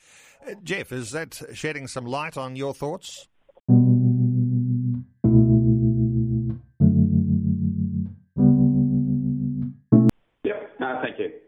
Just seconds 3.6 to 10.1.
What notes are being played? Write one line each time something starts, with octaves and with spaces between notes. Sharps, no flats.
B2 G3 B3
C#2 B2 A3 E4
F#2 D3 F#3 A3
D2 C#3 G3 B3
B2 A3 C#4 E4